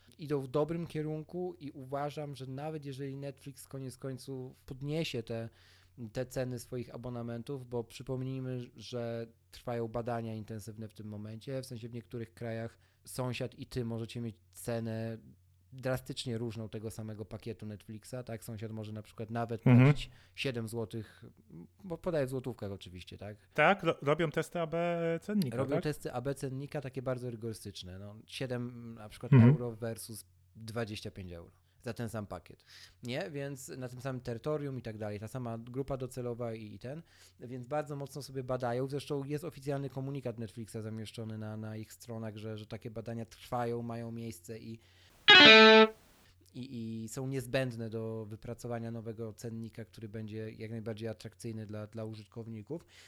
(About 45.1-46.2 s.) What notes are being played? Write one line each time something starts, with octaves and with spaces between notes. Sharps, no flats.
G#4
F#4
D4
A3